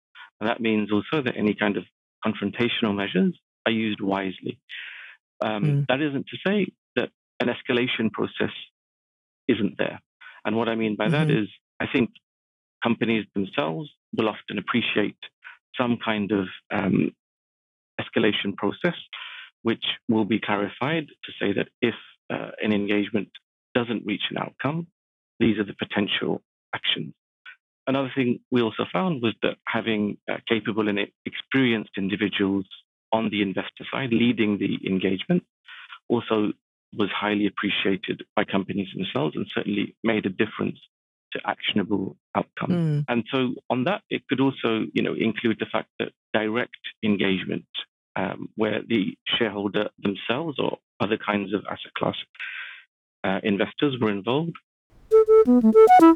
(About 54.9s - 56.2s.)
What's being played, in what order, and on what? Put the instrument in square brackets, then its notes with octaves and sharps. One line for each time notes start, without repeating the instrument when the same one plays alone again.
[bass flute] A4
A4
B3
A3
A4
F#5
E4